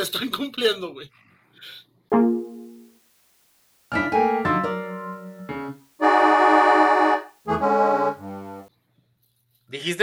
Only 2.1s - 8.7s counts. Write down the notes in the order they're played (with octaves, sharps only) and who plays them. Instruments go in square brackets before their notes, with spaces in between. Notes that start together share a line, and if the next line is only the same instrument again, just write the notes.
[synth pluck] A#3 F4 G#4
[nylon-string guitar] C#3 D4 E4 [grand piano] F6 B6
[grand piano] A3 A#3 [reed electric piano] G5 [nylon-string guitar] G#5
[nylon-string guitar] D3 F3 D#4 [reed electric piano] F#3 [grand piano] C6 E6 A6
[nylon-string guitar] A#4 D5
[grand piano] C#3
[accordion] D#4 F#4 G#4 D5
E2 E3 A3 G#4
D3 G#3 C#4
G2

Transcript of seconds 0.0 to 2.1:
están cumpliendo, güey.